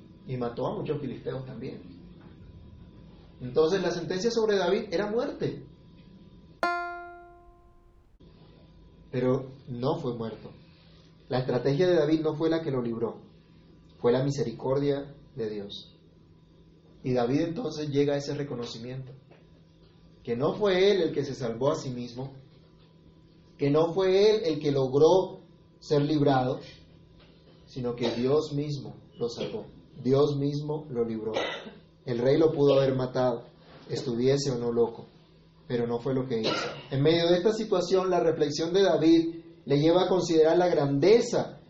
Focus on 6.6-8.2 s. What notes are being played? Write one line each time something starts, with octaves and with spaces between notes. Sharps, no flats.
F4